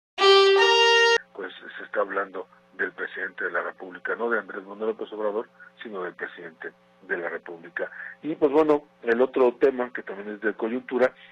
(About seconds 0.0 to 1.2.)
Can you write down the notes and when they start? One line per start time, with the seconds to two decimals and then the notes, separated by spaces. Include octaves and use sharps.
0.19 G4
0.58 A#4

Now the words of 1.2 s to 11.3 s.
pues se está hablando del presidente de la República, no de Andrés Manuel López Obrador, sino del presidente de la República. Y pues bueno, el otro tema que también es de coyuntura